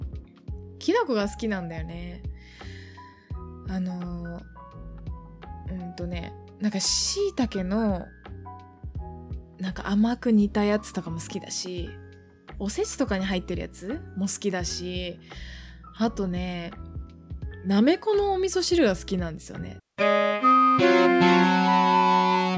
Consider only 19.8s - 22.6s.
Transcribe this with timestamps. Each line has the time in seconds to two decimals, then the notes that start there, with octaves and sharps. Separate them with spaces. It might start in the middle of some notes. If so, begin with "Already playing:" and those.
19.98 G#3 D5
20.43 C4 D#6
20.79 F#3 F4 C#5
21.21 F#3 A5
21.66 B5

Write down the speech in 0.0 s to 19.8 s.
きな粉が好きなんだよね。あのうんとね、なんか椎茸のなんか甘く煮たやつとかも好きだし、おせちとかに入ってるやつも好きだし、あとね、なめこのお味噌汁が好きなんですよね。